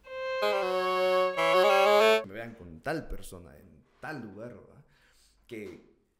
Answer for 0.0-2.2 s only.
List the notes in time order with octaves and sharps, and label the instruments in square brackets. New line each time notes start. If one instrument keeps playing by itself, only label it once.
[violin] C5
[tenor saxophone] G#3
G3
F#3
[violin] C#5
[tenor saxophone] E3 [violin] C#5
[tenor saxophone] F#3
G#3
G3
G#3
A3